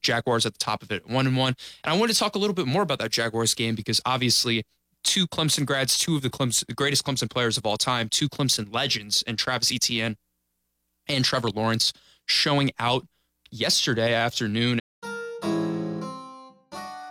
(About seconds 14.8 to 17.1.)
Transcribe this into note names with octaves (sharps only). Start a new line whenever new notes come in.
A#4 A5
A1 G#2 E4 C#5 D#5 A5
C4
D4 F#4 D#5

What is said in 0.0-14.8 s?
Jaguars at the top of it 1 and 1. And I want to talk a little bit more about that Jaguars game because obviously two Clemson grads, two of the Clemson, greatest Clemson players of all time, two Clemson legends, and Travis Etienne and Trevor Lawrence showing out yesterday afternoon.